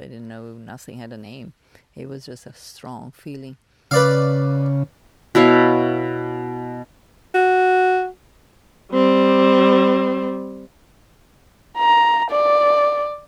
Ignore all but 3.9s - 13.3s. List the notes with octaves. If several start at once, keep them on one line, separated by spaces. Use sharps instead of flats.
C#3 B4 D5 F5
B2 E4 C#5 F5
F#4
G3 C4
A#5
D5